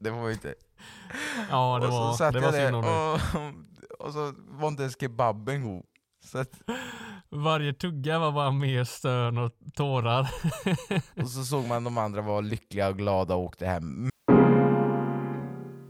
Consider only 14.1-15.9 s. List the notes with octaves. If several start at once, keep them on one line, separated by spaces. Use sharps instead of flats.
C#3 F3 G3 G#3 A#3 B3